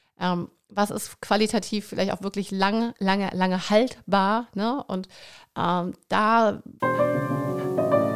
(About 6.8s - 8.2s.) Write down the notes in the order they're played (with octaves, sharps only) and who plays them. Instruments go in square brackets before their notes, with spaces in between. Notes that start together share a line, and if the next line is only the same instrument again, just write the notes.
[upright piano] E1 C5
E1 D5
C#3
C#3
F#3
F#3
A1 D#5
A2 D5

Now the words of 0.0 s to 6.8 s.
ähm, was ist qualitativ vielleicht auch wirklich lange, lange, lange haltbar. Ne? Und ähm, da